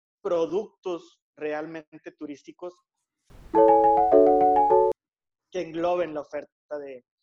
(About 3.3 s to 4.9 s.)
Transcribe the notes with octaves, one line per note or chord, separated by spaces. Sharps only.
E4 A4 C#5 A5
G#5
G#5
F#5
D4 F#4 A4 C#5 E5
F#5
F#5
G#5
F#4 A4 C#5 A5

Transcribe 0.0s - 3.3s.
productos realmente turísticos